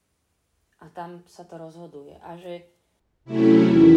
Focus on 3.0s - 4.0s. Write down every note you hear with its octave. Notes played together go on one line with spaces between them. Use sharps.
C3 F#3 A3 C#4 E4
E2 D#3